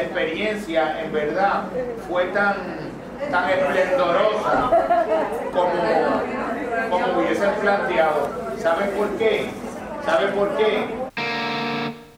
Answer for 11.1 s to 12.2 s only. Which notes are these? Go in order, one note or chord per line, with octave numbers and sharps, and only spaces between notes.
D3 A#3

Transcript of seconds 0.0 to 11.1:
experiencia en verdad fue tan, tan esplendorosa como, como hubiesen planteado. ¿Saben por qué? ¿Saben por qué?